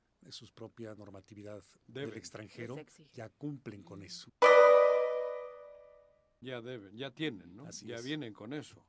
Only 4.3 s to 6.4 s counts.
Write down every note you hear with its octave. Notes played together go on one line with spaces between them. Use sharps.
B4 D5 D#5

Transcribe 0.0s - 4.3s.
su propia normatividad del extranjero, ya cumplen con eso.